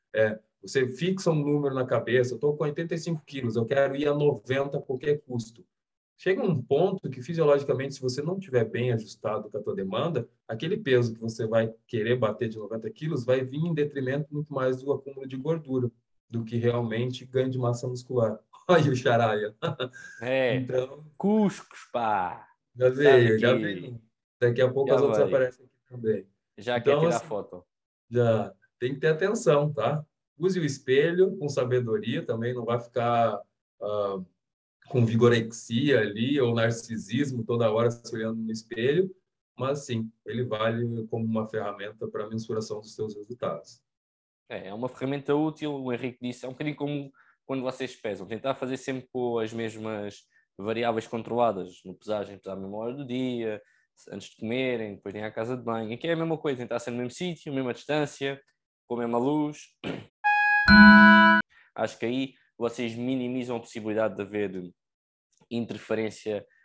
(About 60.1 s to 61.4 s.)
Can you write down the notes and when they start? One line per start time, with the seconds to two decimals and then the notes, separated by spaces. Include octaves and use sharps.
60.25 G#5
60.68 G3 G#3 E4 F#6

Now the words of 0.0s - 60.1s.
é, você fixa um número na cabeça, eu estou com 85 quilos, eu quero ir a 90 a qualquer custo. Chega um ponto que, fisiologicamente, se você não estiver bem ajustado com a tua demanda, aquele peso que você vai querer bater de 90 quilos vai vir em detrimento muito mais do acúmulo de gordura do que realmente ganho de massa muscular. Olha o charaia. É, então, Cuscos, pá. Já veio, já veio. Daqui a pouco já as outras aparecem aqui também. Já então, quer tirar assim, foto. Já. Tem que ter atenção, tá? Use o espelho com sabedoria também, não vai ficar uh, com vigorexia ali ou narcisismo toda hora se olhando no espelho, mas sim, ele vale como uma ferramenta para a mensuração dos seus resultados. É, é uma ferramenta útil, o Henrique disse, é um bocadinho como quando vocês pesam, tentar fazer sempre com as mesmas variáveis controladas, no pesagem, pesar a hora do dia, antes de comerem, depois nem à casa de banho. Aqui é a mesma coisa, tentar ser no mesmo sítio, mesma distância, com a mesma luz.